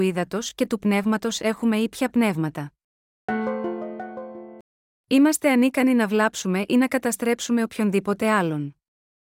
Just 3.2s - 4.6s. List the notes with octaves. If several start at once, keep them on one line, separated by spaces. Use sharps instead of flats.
A3 F#5
C5
F4
D#5
F#5
C5
F4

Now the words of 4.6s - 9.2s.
Είμαστε ανίκανοι να βλάψουμε ή να καταστρέψουμε οποιονδήποτε άλλον.